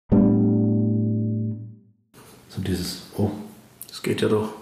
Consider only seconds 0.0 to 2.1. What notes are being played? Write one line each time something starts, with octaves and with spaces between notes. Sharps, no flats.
A2 G3 B3 D4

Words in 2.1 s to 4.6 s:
So dieses, oh, das geht ja doch.